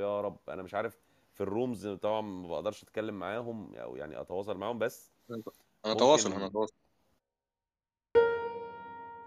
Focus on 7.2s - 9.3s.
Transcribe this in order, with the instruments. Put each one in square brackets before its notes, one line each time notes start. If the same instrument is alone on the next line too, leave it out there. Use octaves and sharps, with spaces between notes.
[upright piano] A#4